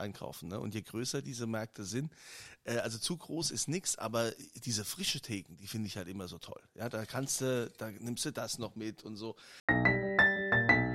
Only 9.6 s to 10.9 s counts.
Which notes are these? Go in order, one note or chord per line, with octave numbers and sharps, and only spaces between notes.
B1 A#6
G3 B6
G3
G3 A6
G3
A#2 A6
B1 B6